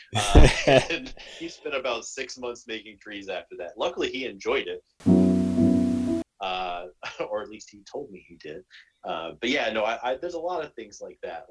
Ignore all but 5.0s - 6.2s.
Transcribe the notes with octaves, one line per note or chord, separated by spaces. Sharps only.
F#2 F#3 B3 E4
F#2 F#3 B3 E4
E4